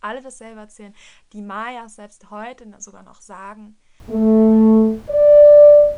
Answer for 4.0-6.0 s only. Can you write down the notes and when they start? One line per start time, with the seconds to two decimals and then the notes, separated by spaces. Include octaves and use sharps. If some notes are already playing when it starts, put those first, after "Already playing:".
4.10 A3
5.10 D5